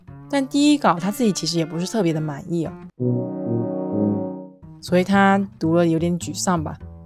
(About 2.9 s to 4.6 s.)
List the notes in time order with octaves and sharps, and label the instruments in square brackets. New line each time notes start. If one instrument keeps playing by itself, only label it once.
[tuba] B2 [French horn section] D#3 F#3 C#4
[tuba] A#2
G#2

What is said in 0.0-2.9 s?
但第一稿他自己其实也不是特别的满意哦，